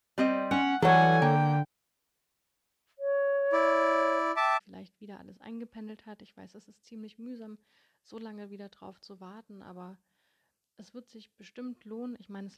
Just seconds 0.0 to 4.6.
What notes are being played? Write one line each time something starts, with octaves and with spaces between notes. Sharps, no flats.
G3 C4 D#5
C#4 F#5
E3 F#3 G3 A4 C#5 F#5 G#5
D3 A#3 G5
C#5
E4 D5
E5 G5 A5 D6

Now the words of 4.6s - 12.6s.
vielleicht wieder alles eingependelt hat. Ich weiß, es ist ziemlich mühsam, so lange wieder drauf zu warten, aber es wird sich bestimmt lohnen. Ich meine, es